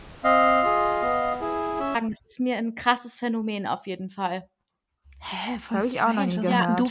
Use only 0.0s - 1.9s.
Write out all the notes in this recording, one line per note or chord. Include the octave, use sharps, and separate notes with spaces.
C4 D#5 F5
F4 G#4
B3
E4 G#4
C#4 E5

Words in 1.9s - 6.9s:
sagen. Das ist mir ein krasses Phänomen auf jeden Fall. Hä, Das hab ich auch noch nie hast denn du gehört.